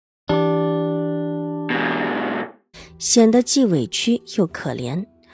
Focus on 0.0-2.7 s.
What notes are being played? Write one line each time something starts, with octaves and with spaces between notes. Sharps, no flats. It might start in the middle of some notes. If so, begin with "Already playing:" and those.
E3 D4 G4 D6
G#2 B2